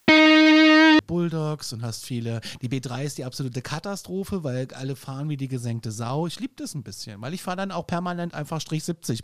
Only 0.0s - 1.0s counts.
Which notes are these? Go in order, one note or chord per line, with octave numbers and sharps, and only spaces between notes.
D#4